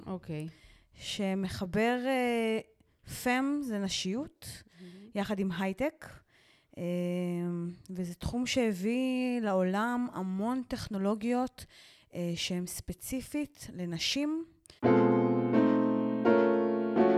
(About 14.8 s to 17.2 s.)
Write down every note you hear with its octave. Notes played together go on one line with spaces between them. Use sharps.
B2 G#3 C4 F4 A4
A3 C4 D#4
A3 C#4 F4 A#4
F3 A3 C#4 F#4